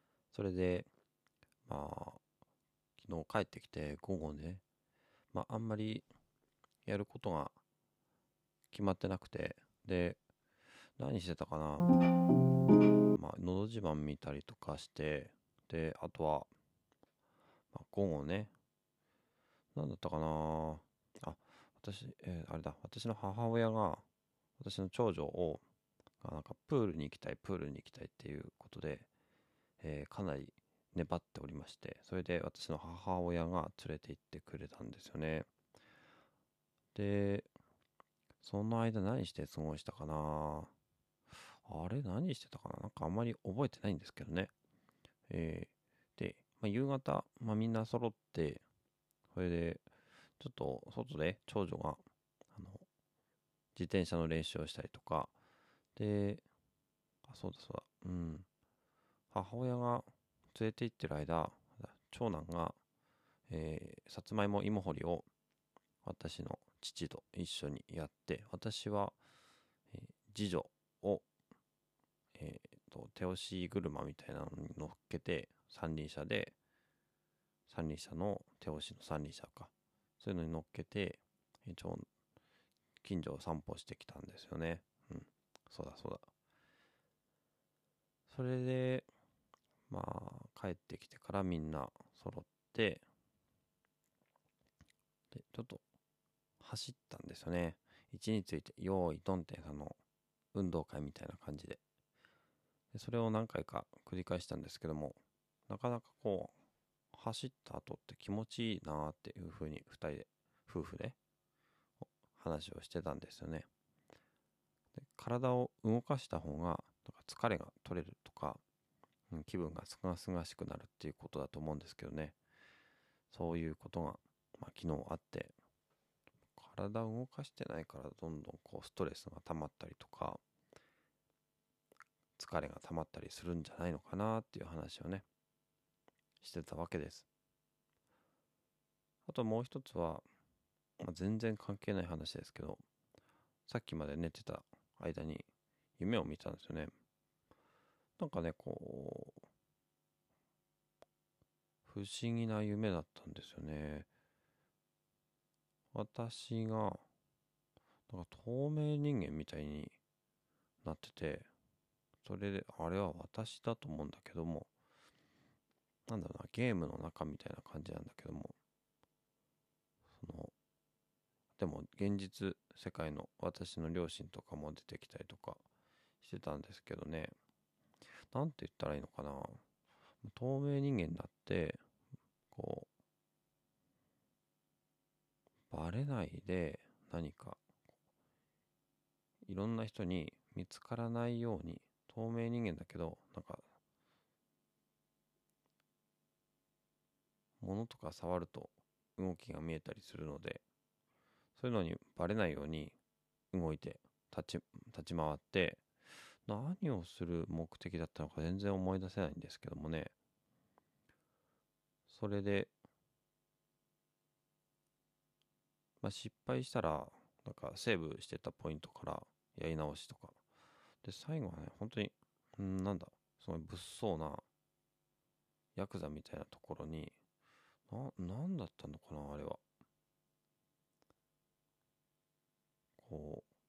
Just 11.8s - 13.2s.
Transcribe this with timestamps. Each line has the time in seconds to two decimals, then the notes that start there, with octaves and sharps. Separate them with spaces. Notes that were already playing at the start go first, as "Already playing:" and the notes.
Already playing: F3
11.89 C4
12.29 C3
12.68 G#3 D#4